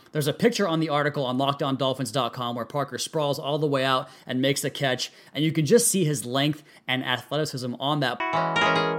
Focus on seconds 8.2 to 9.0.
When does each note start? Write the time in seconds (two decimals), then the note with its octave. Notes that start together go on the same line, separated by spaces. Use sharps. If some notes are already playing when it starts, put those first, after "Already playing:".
Already playing: E4 F#4
8.33 E3 G#3 C#4
8.56 A#4
8.61 E3 G#3 C#4 G#4
8.76 G#4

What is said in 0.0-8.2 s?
There's a picture on the article on lockedondolphins.com where Parker sprawls all the way out and makes the catch, and you can just see his length and athleticism on that